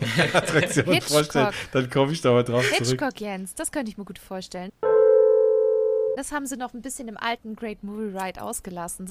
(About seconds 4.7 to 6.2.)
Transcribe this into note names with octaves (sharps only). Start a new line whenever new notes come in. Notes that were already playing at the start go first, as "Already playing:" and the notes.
A4 B4 C5